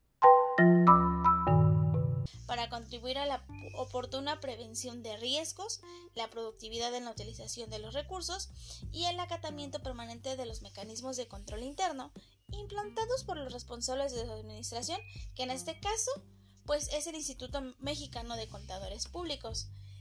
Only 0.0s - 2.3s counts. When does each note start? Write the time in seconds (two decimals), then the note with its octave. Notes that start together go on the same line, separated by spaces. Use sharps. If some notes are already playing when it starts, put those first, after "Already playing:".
0.22 B4 G5 A5 C6
0.58 F3 F4 A6 A#6
0.87 D2 B5 D6 E6
1.25 B5 E6
1.47 G2 A#2 D#3
1.94 C3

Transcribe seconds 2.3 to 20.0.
para contribuir a la oportuna prevención de riesgos, la productividad en la utilización de los recursos y el acatamiento permanente de los mecanismos de control interno implantados por los responsables de la administración, que en este caso pues es el Instituto Mexicano de Contadores Públicos.